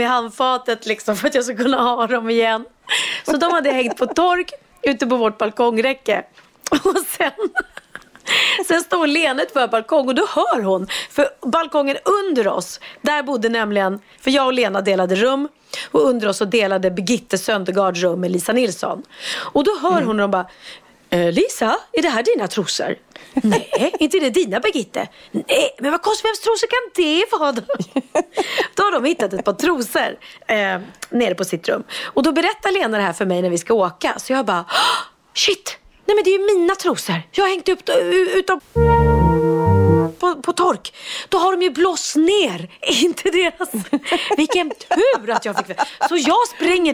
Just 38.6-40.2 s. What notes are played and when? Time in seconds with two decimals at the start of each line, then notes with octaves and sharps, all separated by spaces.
38.75 D2 A#4
38.97 D2
39.20 E3
39.42 E3
39.65 G2
39.87 E3